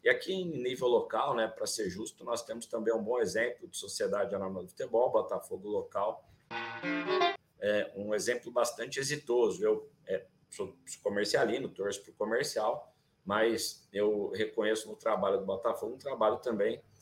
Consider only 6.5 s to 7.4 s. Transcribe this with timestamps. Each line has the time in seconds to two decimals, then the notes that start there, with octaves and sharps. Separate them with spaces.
6.51 A2
6.83 F3 A3 D4
7.05 G3 G#3 F#4
7.21 F4 G4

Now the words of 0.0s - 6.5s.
E aqui em nível local, né, para ser justo, nós temos também um bom exemplo de sociedade anônima do futebol, Botafogo local,